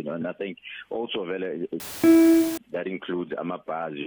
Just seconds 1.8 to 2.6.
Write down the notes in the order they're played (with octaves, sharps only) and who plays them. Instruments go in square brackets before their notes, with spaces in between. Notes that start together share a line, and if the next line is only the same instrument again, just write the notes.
[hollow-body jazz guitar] E4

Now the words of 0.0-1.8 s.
know, and I think also vele